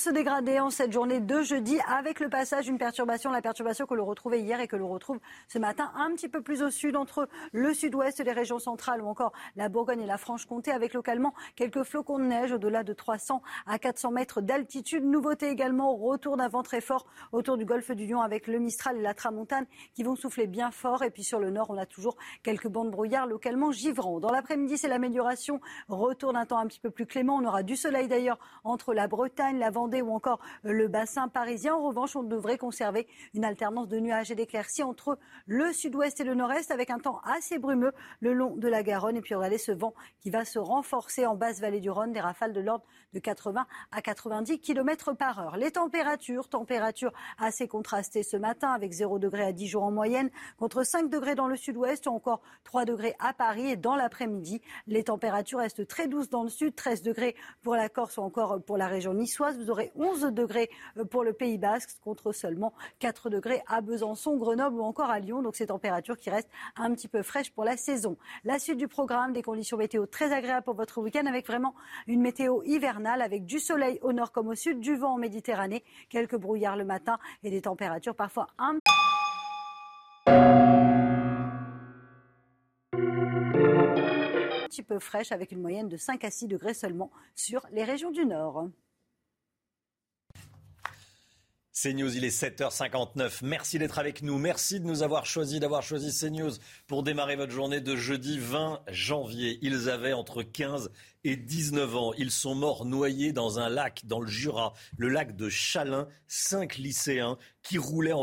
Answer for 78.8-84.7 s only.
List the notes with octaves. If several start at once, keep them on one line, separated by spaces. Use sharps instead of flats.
G#5 D6
C2 B2 C#5 F5
B2 F4 F#4
D3 F3 D4 F4 A4 A#4
D4 F#4 D#5 G#5
F4 A#4 B4 D5
G5 D#6